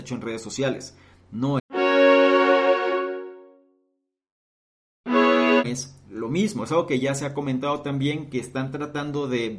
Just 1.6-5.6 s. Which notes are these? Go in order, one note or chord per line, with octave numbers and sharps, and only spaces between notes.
C#4 F#4 A#4 C#5
B3 E4 G#4 C#5